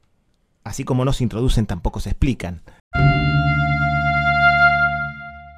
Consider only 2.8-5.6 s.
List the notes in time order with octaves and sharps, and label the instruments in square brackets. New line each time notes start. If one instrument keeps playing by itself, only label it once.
[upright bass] D2 C#3 [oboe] F5